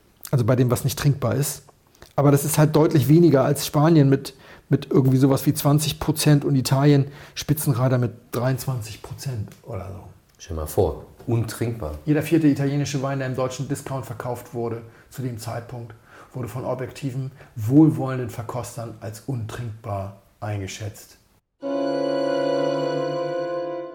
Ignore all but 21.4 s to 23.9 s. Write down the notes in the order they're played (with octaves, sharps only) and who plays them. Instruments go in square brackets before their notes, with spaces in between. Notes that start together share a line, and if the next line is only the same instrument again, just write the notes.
[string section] D3 B4 F#6 [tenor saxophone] C#4 [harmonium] E4 F4 [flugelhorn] C5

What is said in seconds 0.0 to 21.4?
also bei dem, was nicht trinkbar ist. Aber das ist halt deutlich weniger als Spanien mit, mit irgendwie sowas wie 20 Prozent und Italien Spitzenreiter mit 23 Prozent oder so. Stell dir mal vor, untrinkbar. Jeder vierte italienische Wein, der im deutschen Discount verkauft wurde, zu dem Zeitpunkt, wurde von objektiven, wohlwollenden Verkostern als untrinkbar eingeschätzt.